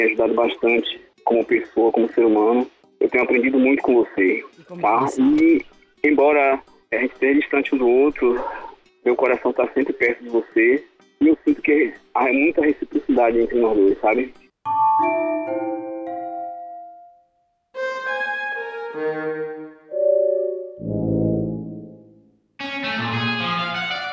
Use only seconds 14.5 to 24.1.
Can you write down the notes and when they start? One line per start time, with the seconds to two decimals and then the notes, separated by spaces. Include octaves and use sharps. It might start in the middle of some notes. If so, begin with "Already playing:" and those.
14.65 A5 C#6 D6
14.99 D#4 F4 E5 D7
15.46 E4 C5 G5
16.07 F5
17.76 C5
18.10 G#5
18.55 A#4
18.94 D#3
19.92 F#4 G4 C#5 D5
20.80 A1 G#2
22.60 C#4
22.84 A3
22.98 A#2
23.14 G#4
23.41 F3
23.59 F5
23.76 F#5
23.91 D5